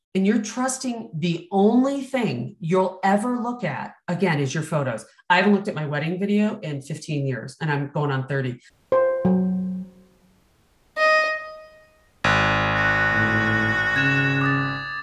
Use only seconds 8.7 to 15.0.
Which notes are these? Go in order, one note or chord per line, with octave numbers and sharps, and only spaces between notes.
C5
F#3
D#5
G#1 F#6 G#6
F#4
A2
C#3 G#6 E7
D6 D#6 A6